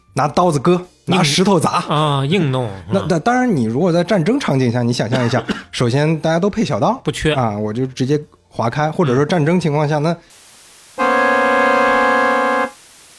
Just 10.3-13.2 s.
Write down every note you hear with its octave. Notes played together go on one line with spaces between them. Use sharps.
A#3 B3 C#4 C5 C#5 G#5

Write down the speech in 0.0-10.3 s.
拿刀子割，拿石头砸。啊，硬弄，那那当然，你如果在战争场景下，你想象一下， 首先大家都配小刀，不缺啊，我就直接划开，或者说战争情况下，那